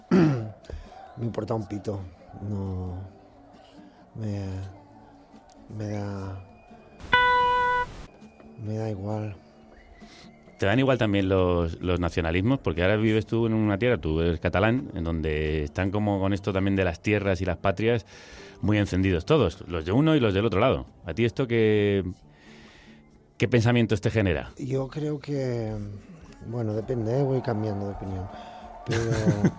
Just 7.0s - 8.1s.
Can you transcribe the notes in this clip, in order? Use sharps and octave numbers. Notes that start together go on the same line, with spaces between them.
B4